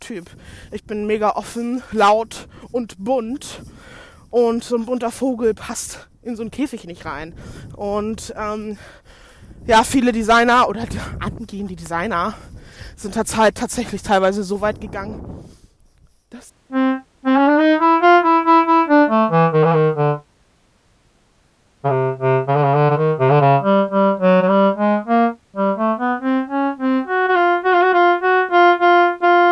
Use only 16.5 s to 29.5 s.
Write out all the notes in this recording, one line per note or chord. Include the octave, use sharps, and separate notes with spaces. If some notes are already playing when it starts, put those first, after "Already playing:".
C4
C4
C#4
D4
D#4
E4
F4
E4
E4
E4
D4
A3
E3
D#3
E3
D#3
D3
C#3
C3
C3
C#3
D3
C#3
D3
D3
D#3
C3
D3
C#3
G3
G3
F#3
F#3
G3
G#3
A#3
G3
A3
B3
C4
C#4
C4
F#4
F#4
F4
F#4
F4
F#4
F4
F#4
F4
F4
F4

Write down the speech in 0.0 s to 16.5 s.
Typ. Ich bin mega offen, laut und bunt. Und so ein bunter Vogel passt in so einen Käfig nicht rein. Und ähm, ja, viele Designer oder angehende Designer sind tatsächlich teilweise so weit gegangen, dass